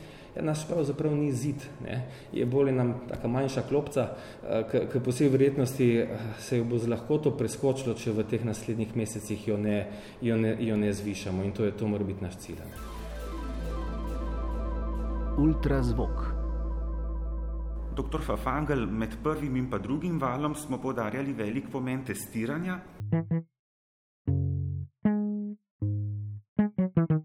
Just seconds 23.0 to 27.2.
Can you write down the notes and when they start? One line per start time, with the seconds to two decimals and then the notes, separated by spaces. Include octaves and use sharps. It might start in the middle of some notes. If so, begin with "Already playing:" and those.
Already playing: G#2
23.12 E3
23.31 E3
24.27 F#2 C#3
25.05 G#3
25.82 G#2
26.59 G#3
26.78 F#3
26.97 E3
27.10 D#3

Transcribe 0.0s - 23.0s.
ja, naš pravzaprav ni zid, ne. je bolj nam taka manjša klopca, eh, ki po vsej verjetnosti eh, se jo bo z lahkoto preskočilo, če v teh naslednjih mesecih jo ne, jo ne, jo ne zvišamo in to je to mora biti naš cilj. Ultrazvok. Doktor Fafangel, med prvim in pa drugim valom smo podarjali velik pomen testiranja.